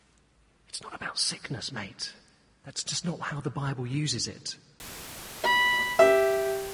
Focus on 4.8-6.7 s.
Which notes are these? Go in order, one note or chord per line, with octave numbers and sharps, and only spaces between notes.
B5
G4 E5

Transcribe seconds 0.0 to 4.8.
it's not about sickness, mate. That's just not how the Bible uses it.